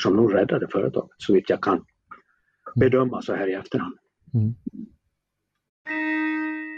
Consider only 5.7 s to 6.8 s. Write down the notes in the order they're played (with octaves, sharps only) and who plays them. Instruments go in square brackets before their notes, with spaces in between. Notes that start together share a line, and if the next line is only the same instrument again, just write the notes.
[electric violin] D#4 [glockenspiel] A#6 B6 E7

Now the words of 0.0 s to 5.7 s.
som nog räddade företaget så vitt jag kan bedöma så här i efterhand. Mm.